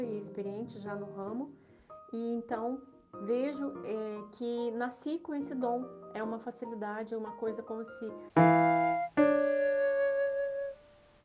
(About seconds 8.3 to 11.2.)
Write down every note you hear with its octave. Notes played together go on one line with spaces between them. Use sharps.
E3 F5
D4 C#5